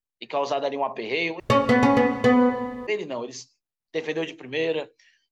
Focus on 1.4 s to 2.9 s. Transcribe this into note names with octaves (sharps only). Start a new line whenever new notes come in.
C#4
B3
C#4
B3
B3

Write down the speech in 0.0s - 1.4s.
e causado ali um aperreio.